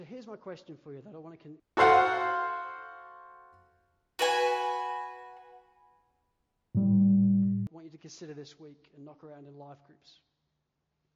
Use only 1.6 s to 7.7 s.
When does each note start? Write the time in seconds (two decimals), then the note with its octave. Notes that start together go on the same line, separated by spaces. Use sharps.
1.77 F#4 A4 C5 F5 F#5
4.19 F#4 B4 G#5
6.75 A2 G3